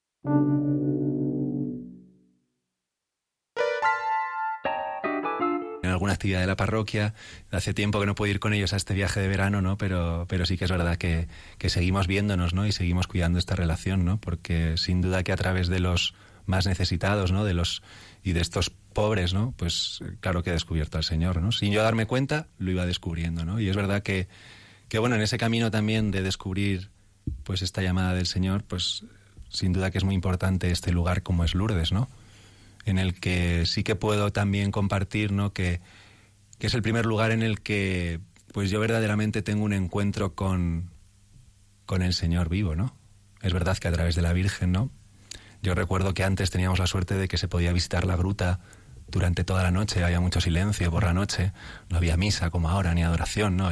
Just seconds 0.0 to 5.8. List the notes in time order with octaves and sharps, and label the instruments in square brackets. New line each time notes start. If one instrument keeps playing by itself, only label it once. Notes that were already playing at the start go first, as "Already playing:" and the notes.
[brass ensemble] B1 [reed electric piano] C#3 D4
[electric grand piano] A#4 B4 D5
A5 C6 F6 B6
[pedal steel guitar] C#5 D#5 G5 A5 A#5
D4 F#4 G4 D#5 E5
E4 A4 B4 G#5 D6
D4 F4 F5 E6
A4